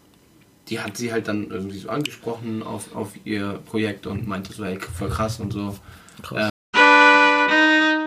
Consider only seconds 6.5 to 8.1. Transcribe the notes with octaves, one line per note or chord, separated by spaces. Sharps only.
D4 B4
D#4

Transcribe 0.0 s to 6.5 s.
die hat sie halt dann irgendwie so angesprochen auf, auf ihr Projekt und meinte so, ey, voll krass und so. Krass.